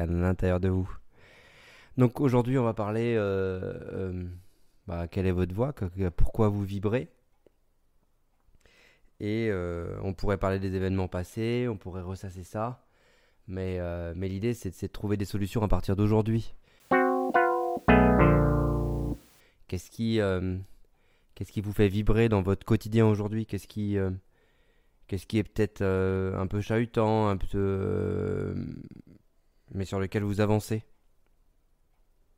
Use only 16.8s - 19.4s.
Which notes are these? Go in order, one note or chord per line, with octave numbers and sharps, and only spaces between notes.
C4 F#4 F#5
F4 B4 F5 F#5
B1 A3 B3 G#4 D#5
A#1 D3 F3 C5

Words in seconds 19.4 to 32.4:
Qu'est-ce qui, euh, qui vous fait vibrer dans votre quotidien aujourd'hui? Qu'est-ce qui, qu'est-ce qui est peut-être un peu chahutant, un peu, mais sur lequel vous avancez?